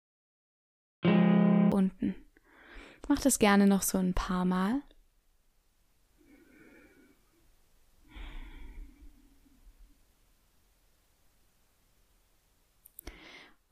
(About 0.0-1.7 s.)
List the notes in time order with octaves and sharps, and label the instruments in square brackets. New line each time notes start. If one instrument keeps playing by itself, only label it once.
[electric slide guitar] F3 G#3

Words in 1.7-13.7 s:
unten. Mach das gerne noch so ein paar Mal.